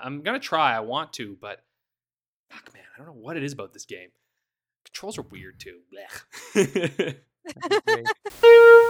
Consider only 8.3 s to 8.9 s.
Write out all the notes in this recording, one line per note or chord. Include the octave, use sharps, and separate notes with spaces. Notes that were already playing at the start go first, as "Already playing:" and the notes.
A#4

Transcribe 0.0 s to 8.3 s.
I'm gonna try. I want to, but fuck, man, I don't know what it is about this game. Controls are weird too. Blech.